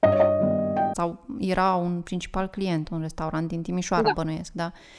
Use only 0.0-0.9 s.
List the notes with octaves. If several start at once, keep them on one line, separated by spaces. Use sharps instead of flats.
G2 D#5
C#5
D#5
D#3 G3 B3
G5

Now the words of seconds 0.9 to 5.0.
sau era un principal client, un restaurant din Timișoara, da. bănuiesc, da?